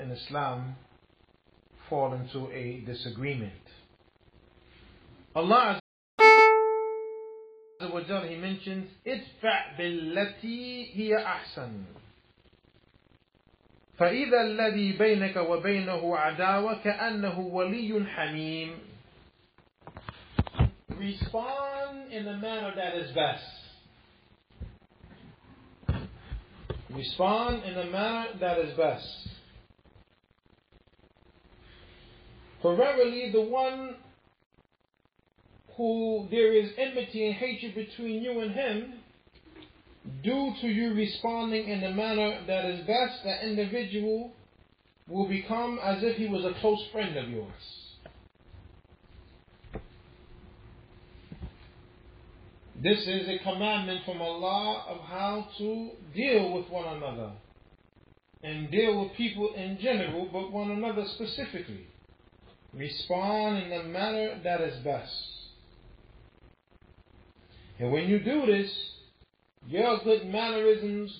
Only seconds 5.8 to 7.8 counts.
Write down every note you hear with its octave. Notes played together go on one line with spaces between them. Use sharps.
A4